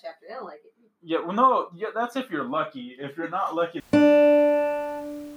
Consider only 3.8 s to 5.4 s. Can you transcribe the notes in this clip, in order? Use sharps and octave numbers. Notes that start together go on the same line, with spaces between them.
D4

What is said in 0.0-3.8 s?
chapter. They don't like it. yeah, well, no, yeah, that's if you're lucky. If you're not lucky,